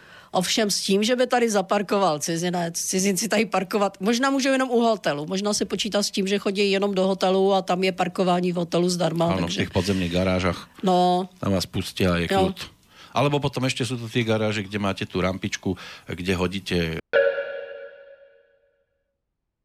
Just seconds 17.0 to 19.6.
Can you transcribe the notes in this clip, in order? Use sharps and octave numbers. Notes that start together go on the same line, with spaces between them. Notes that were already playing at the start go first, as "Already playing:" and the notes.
A#4 B4 C#5